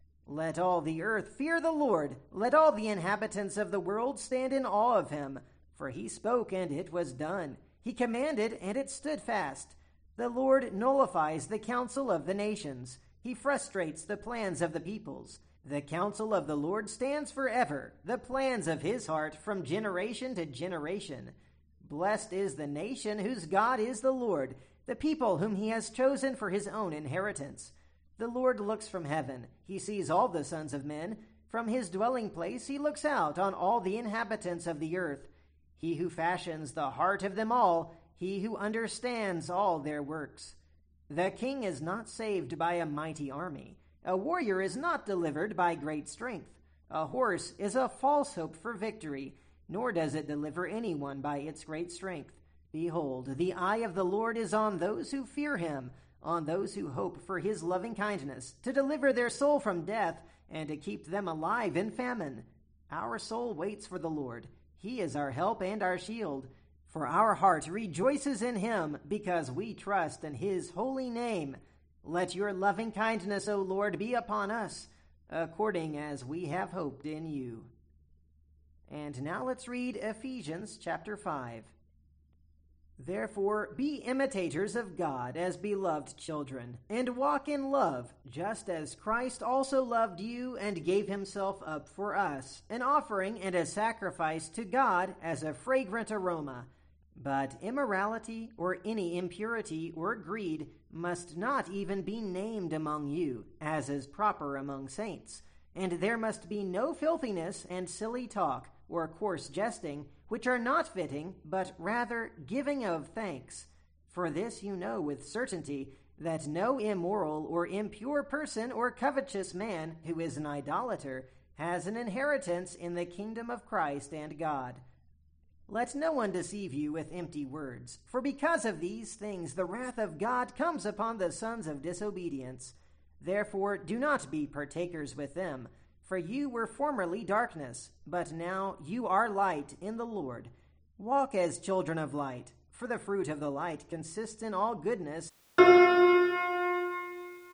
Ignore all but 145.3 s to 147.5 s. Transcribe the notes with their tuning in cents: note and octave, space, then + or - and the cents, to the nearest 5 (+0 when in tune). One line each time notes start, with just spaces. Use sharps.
F4 +30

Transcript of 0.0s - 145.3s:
Let all the earth fear the Lord. Let all the inhabitants of the world stand in awe of him. For he spoke, and it was done. He commanded, and it stood fast. The Lord nullifies the counsel of the nations. He frustrates the plans of the peoples. The counsel of the Lord stands forever, the plans of his heart from generation to generation. Blessed is the nation whose God is the Lord, the people whom he has chosen for his own inheritance. The Lord looks from heaven. He sees all the sons of men. From his dwelling place he looks out on all the inhabitants of the earth. He who fashions the heart of them all, he who understands all their works. The king is not saved by a mighty army. A warrior is not delivered by great strength. A horse is a false hope for victory nor does it deliver anyone by its great strength. Behold, the eye of the Lord is on those who fear him, on those who hope for his loving kindness, to deliver their soul from death, and to keep them alive in famine. Our soul waits for the Lord. He is our help and our shield. For our heart rejoices in him, because we trust in his holy name. Let your loving kindness, O Lord, be upon us, according as we have hoped in you. And now let's read Ephesians chapter 5. Therefore, be imitators of God as beloved children, and walk in love, just as Christ also loved you and gave himself up for us, an offering and a sacrifice to God as a fragrant aroma. But immorality or any impurity or greed must not even be named among you, as is proper among saints. And there must be no filthiness and silly talk or coarse jesting, which are not fitting, but rather giving of thanks. For this you know with certainty that no immoral or impure person or covetous man who is an idolater has an inheritance in the kingdom of Christ and God. Let no one deceive you with empty words, for because of these things the wrath of God comes upon the sons of disobedience. Therefore do not be partakers with them, for you were formerly darkness, but now you are light in the Lord. Walk as children of light, for the fruit of the light consists in all goodness